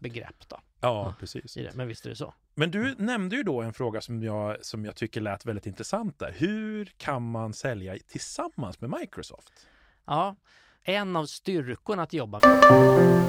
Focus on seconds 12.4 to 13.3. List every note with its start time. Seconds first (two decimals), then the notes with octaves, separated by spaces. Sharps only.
12.43 C4 D5
12.62 D5
12.70 C3
12.96 F3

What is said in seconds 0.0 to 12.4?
begrepp. Då. Ja, precis. Men visst är det så. Men du nämnde ju då en fråga som jag, som jag tycker lät väldigt intressant där. Hur kan man sälja tillsammans med Microsoft? Ja, en av styrkorna att jobba